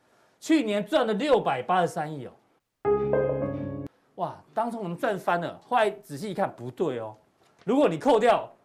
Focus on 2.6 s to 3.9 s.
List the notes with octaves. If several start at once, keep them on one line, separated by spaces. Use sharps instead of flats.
C#2 G#4
C#3
C5
C#3
C5
G2 C#5
G2